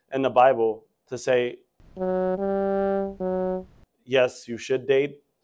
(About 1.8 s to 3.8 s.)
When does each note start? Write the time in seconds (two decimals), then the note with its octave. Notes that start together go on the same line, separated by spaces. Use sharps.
1.98 F#3
2.38 G3
3.20 F#3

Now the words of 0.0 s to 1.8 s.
in the Bible to say